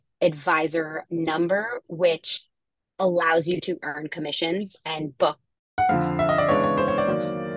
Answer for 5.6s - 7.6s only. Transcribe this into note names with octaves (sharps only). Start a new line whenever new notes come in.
F#5
F2 D3 F3 F5
E5
D#5
D5
C#3 E3 G#3 B3 D4 C#5
C#5
C5
C#5
D5
D#3 F#3 A#3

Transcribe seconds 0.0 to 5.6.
advisor number, which allows you to earn commissions and book